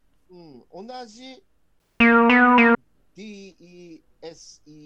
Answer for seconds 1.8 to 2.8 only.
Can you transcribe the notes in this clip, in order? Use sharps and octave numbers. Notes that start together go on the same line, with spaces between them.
A#3
B3
A#3